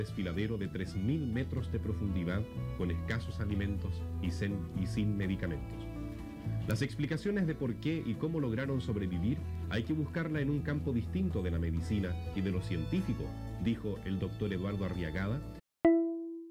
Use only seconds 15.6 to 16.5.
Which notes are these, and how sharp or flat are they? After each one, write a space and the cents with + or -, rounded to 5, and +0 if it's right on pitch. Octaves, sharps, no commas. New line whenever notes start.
E4 +15